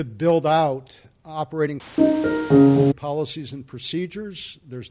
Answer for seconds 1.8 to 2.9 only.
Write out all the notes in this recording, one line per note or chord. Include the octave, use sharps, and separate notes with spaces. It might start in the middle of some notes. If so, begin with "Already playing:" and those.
D#4
A#4
C#3
C#3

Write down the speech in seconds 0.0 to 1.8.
build out operating